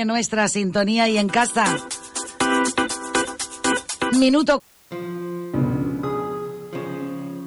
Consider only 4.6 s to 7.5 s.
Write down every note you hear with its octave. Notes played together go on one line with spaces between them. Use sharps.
F3
C#2 B2 D3
G#4 D#6
C#3 F3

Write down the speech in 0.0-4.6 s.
en nuestra sintonía y en casa. Minuto